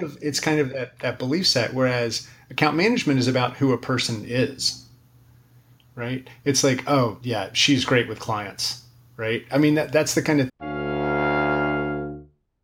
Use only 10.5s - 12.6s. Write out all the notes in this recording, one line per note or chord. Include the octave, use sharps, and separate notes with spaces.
D2 C#4 F5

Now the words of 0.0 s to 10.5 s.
of it's kind of that that belief set. Whereas account management is about who a person is. Right. It's like oh yeah, she's great with clients. Right. I mean that that's the kind of